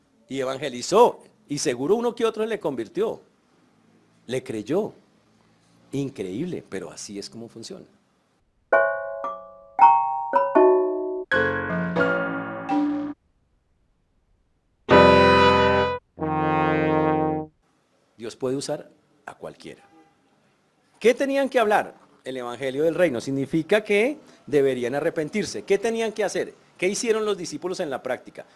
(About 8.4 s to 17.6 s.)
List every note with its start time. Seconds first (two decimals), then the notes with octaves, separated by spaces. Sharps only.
8.72 C5 C#5 E5 G#5 C6 C#6
9.24 D6
9.79 G5 G#5 A#5 C#6
10.33 C#5 B5
10.55 D#4 F#4 D#5 E5 A5 C#6
11.32 F#1 A4 C5 F#6 G#6
11.70 F3
11.96 A1 C#4 B4 C#5 E5 F6
12.69 D4 G5
14.91 F2 C3 G3 B4
16.19 F2 D#3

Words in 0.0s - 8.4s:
Y evangelizó. Y seguro uno que otro le convirtió. Le creyó. Increíble, pero así es como funciona.